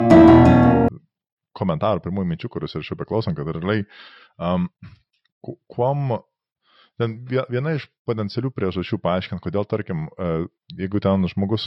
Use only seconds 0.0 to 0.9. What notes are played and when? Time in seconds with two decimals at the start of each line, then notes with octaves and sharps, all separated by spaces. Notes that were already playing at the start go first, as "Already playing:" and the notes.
Already playing: A#2
0.10 E2 E4
0.28 B2
0.45 E2 C#4
0.63 A#3